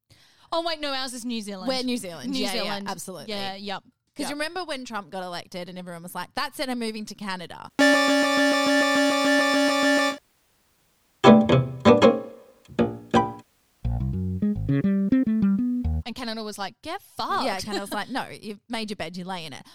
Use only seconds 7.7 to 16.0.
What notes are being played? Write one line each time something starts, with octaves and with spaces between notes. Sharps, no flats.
C#4 D5 A6
G#3 A3 B3 D4 E4 G4
E2 C3
G3 A#3 B3 D4
A#3 C4 C#4 D#4 G#4
A#1
A#1 G5 B5
A#1
C2
F#2
G#3
G#1
C#3
G3
C4
A3
G3
B3
D#2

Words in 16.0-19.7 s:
and Canada was like, get fucked. Yeah, Canada was like, no, you've made your bed, you lay in it.